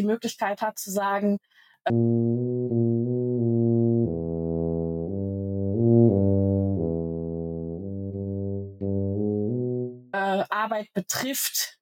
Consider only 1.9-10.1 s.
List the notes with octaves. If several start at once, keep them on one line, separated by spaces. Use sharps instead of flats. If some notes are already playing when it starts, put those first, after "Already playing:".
Already playing: A#2
B2
A#2
B2
A#2
E2
G2
A#2
G2
E2
G2
G2
G2
G#2
B2